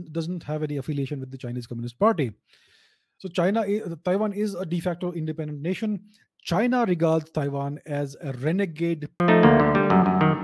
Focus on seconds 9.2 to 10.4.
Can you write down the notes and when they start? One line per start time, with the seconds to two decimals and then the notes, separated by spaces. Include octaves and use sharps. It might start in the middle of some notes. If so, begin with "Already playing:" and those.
Already playing: F3
9.28 A3 D#4
9.43 D2 A#3
9.60 D3
9.75 G3
9.90 F#2
10.06 F#2
10.21 D#3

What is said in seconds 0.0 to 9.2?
doesn't have any affiliation with the Chinese Communist Party. So China, eh, Taiwan is a de facto independent nation. China regards Taiwan as a renegade